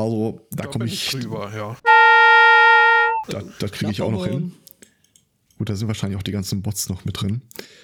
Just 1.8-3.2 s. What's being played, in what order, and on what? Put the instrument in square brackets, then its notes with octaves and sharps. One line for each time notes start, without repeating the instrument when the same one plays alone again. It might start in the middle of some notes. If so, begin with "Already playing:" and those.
[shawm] A#4 [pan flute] A5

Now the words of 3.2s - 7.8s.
da, das kriege ich auch noch hin. Gut, da sind wahrscheinlich auch die ganzen Bots noch mit drin.